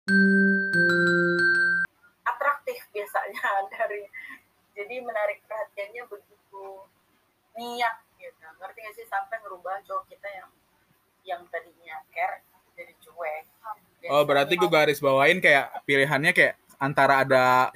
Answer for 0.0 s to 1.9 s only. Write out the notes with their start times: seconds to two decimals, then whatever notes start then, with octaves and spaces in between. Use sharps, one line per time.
0.08 G3 G6
0.73 F3 G6
0.89 F6
1.07 F6
1.39 G6
1.55 G6